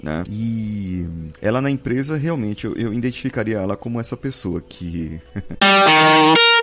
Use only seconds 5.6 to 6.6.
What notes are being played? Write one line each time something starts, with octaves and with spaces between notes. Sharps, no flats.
G3
D#3
A#4